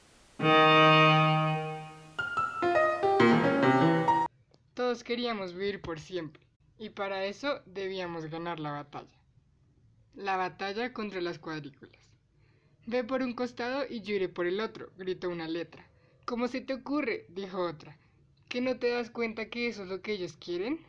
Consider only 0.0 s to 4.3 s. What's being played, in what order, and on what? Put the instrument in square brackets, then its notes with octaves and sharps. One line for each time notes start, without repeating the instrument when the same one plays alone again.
[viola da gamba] D#3
[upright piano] F6
E6
F4
D#5
G4
A#2
E1
C#4
C3
E3
A#5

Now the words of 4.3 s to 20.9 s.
Todos queríamos vivir por siempre, y para eso debíamos ganar la batalla. La batalla contra las cuadrículas. Ve por un costado y yo iré por el otro, gritó una letra. ¿Cómo se te ocurre? dijo otra. ¿Que no te das cuenta que eso es lo que ellos quieren?